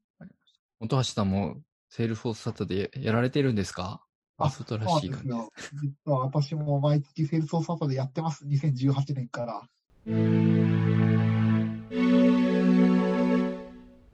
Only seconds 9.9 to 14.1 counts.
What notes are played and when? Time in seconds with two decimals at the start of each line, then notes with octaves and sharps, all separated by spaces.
10.05 A2 E3 A3
11.89 F#3 B3 A4 C#5